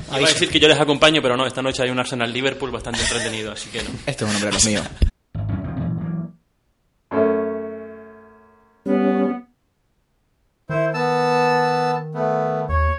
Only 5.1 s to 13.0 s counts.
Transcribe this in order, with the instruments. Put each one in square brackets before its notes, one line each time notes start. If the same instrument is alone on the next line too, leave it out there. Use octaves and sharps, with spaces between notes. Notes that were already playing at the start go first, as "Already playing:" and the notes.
[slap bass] G#1
F#2 C#4
B1 D#3 F3 C4
A#2 E3 F#3
E3 F#3 A#3
[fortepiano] F#2 A3 C#4
[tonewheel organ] G3 C#4 [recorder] B3
[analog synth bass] D#3 [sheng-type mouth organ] E4 C5
[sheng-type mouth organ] B3 A5 E6
A3 B3
[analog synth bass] D#2 [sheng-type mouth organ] C#5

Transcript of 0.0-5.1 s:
Iba a decir que yo les acompaño, pero no, esta noche hay un Arsenal-Liverpool bastante entretenido, así que no. Este es un hombre de los míos.